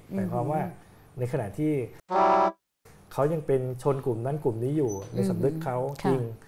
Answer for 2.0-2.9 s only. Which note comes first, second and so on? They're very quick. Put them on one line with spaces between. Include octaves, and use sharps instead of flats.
F#3 G3 E4